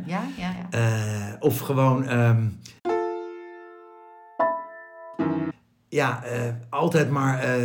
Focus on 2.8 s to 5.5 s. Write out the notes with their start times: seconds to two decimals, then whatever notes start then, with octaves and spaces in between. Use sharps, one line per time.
2.85 F4 A4
4.39 E5 B5 A6
5.19 F#2 D#3 E3